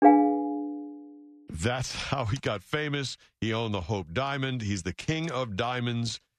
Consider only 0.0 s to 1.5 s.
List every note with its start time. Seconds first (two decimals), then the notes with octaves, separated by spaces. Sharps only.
0.02 D4 G#4 B4 F5 G#5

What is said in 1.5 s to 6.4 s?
That's how he got famous. He owned the Hope Diamond. He's the king of diamonds